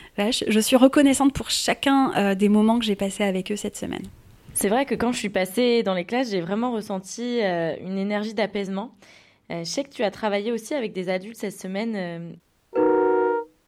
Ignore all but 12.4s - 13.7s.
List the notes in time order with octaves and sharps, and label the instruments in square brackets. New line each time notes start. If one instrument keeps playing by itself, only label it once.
[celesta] D#4 B4 [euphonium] F#4 [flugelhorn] A#4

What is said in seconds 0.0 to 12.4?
je, suis reconnaissante pour chacun euh, des moments que j'ai passés avec eux cette semaine. C'est vrai que quand je suis passée dans les classes, j'ai vraiment ressenti une énergie d'apaisement. je sais que tu as travaillé aussi avec des adultes cette semaine.